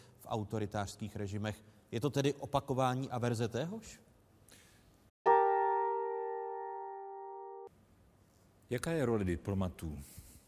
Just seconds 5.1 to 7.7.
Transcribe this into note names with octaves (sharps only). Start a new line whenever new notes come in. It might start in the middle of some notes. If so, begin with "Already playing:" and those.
G4 A#4 A5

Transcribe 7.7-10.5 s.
Jaká je role diplomatů?